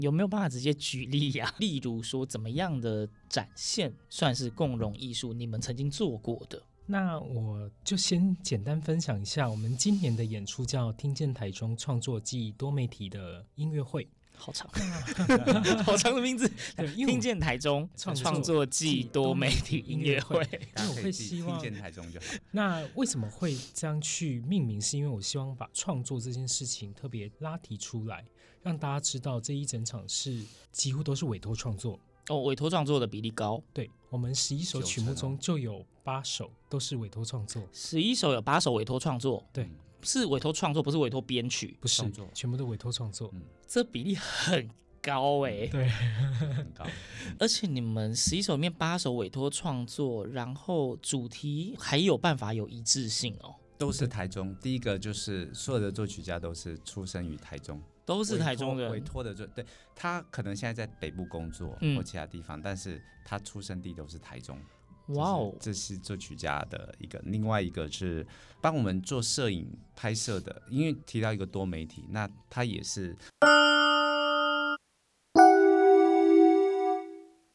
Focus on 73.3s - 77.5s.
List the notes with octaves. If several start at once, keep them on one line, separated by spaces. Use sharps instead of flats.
D4 D#6 F6
E4 G4 F#5